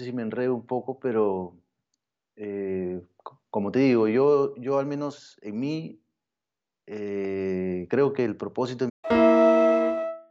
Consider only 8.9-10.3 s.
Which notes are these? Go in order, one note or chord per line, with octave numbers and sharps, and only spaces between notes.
A#3 E4 E5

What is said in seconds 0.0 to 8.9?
sí me enredo un poco, pero eh, como te digo, yo, yo al menos en mí eh, creo que el propósito de